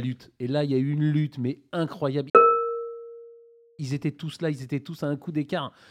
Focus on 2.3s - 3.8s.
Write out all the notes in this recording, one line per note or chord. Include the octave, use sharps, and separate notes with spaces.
A#4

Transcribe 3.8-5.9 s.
Ils étaient tous là, ils étaient tous à un coup d'écart.